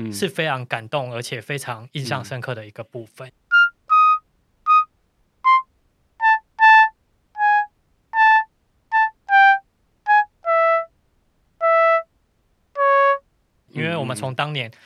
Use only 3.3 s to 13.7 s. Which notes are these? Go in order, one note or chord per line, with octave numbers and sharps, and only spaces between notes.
F6
D#6
D#6
C6
A5
A5
G#5
A5
A5
G5
G#5
E5
E5
C#5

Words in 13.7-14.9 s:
因为我们从当年